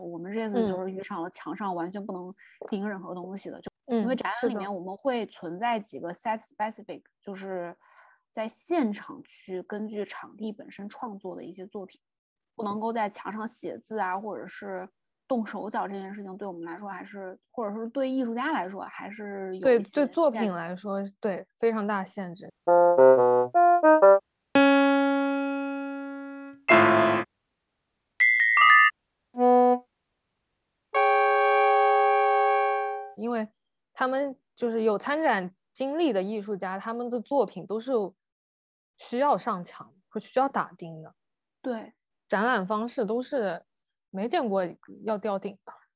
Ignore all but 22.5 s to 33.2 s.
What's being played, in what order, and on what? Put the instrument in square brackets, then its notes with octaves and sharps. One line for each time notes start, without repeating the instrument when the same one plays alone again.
[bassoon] F3
C3
B2
F4
D#4
G3
[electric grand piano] C#4
G#1 A2 F4 E5 C7 E7
[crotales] B6 C7
A#6
D6 D#6
A6
[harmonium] B3
[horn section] G#4 C#5 G5